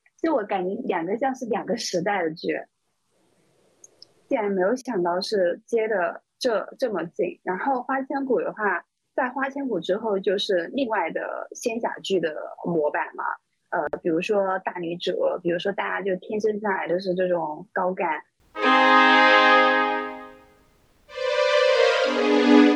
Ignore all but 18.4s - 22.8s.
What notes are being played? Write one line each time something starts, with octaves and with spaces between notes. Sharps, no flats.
C4 D#4 G#4 C5
B4 C5 D5
A#4 C5 C#5 D#5 F5 B5
B3 D4 G#4